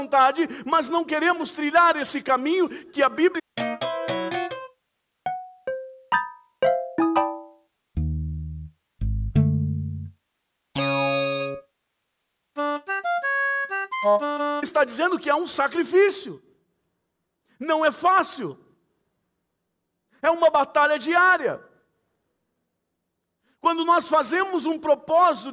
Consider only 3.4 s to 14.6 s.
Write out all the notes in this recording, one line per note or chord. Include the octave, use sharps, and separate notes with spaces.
A#3 D#4
E4 B4 C5
F#3 E4
F4 F#4
C5
F#5
C5
A#5 B5 D#6 G6 A6
C5 E5 F5
E4 G#5 D#6
D5 G5 A5 B5 D#6
D#2
G#1
F#2 D3 G#3 A3
C#3 C#5 D#6
D4
G4
F5
C#5
G4
C6
G#3
D4
D4